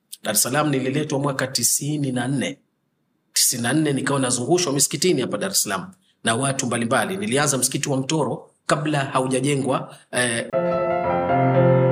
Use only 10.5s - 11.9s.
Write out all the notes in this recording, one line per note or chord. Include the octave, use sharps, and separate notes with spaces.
F3 E5
E5
F3
F5
F2
G5
C3 F5
F3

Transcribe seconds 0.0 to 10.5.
Dar es Salaam nililetwa mwaka tisini na nne tisini na nne nikawa nazungushwa misikitini hapa Dar es Salaam na watu mbalimbali. Nilianza msikiti wa Mtoro kabla haujajengwa eh,